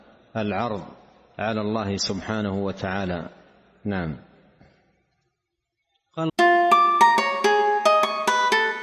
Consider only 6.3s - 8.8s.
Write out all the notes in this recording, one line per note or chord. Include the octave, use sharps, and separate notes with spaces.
F4
D6
A#5
C#5
G#4
D#5
C#6
B4
A4